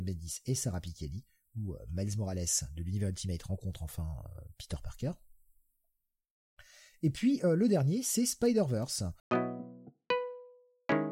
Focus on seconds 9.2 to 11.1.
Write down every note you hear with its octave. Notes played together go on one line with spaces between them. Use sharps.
B2 F#3 B3 E4 D#5
B4
D#3 G#3 C#4 E4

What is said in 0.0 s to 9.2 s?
Bendis et Sarah Pichelli, où euh, Miles Morales de l'univers Ultimate rencontre enfin Peter Parker. Et puis euh, le dernier, c'est Spider-Verse,